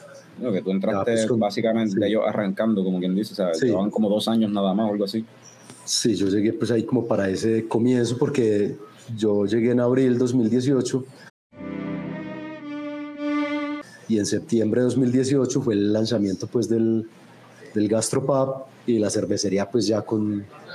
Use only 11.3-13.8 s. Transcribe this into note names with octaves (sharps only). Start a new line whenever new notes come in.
E2 C3 E3 G3 D4
D#4
D4
D4